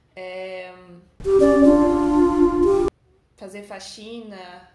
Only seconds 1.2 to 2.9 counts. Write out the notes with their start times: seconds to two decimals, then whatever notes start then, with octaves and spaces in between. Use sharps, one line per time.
1.25 G4
1.40 C#4 D5
1.64 D4 F4
2.64 G4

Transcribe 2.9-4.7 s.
fazer faxina.